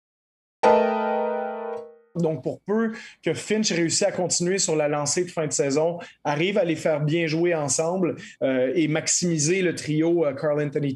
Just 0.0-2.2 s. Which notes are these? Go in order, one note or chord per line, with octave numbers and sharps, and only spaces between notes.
A3 A#4 B4 D#5 G5 A5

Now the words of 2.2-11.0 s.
Donc, pour peu que Finch réussisse à continuer sur la lancée de fin de saison, arrive à les faire bien jouer ensemble euh, et maximiser le trio euh, Carl Anthony